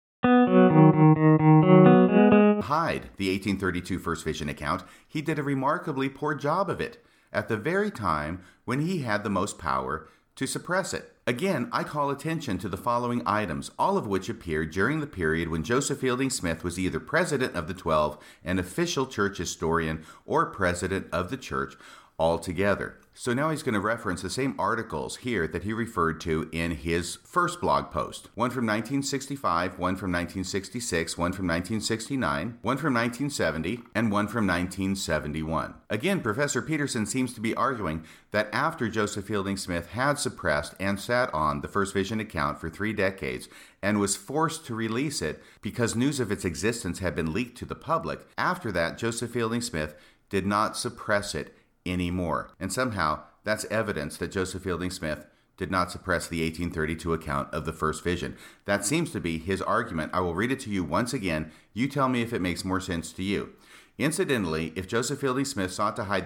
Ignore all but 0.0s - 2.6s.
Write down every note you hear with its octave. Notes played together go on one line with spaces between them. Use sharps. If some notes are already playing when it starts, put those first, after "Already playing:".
B3
F#3
D#3
D#3
D#3
D#3
F#3
B3
G#3
G#3